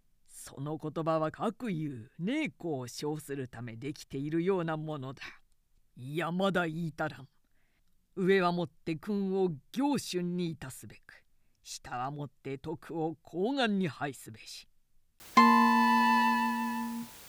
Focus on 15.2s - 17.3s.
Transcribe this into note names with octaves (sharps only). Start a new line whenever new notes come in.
A#3 A5 B5 C6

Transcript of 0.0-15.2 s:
その言葉は各言う姉子を称するためできているようなものだ。いやまだ言いたらん。上はもって君を行春にいたすべく下はもって徳を高顔に配すべし。